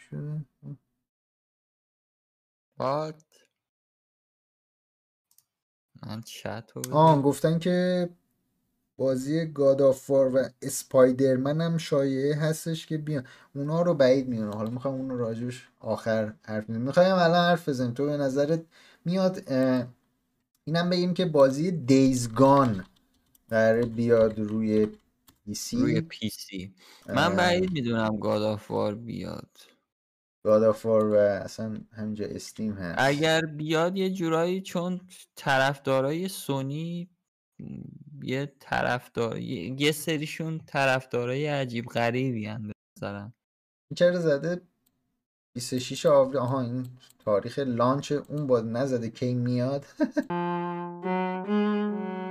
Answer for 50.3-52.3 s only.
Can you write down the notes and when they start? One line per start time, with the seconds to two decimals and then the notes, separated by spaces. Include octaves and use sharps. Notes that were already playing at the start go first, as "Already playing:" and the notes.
Already playing: F3
51.03 F#3
51.46 G#3
51.90 F#3